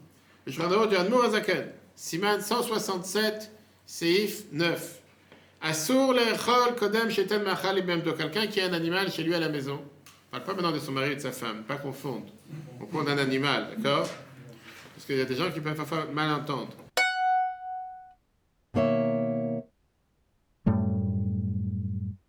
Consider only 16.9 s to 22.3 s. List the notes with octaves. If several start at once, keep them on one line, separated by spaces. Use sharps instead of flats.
F#5
B2 D#3 A#3 C#5 E5
F#2 A2 G3 A3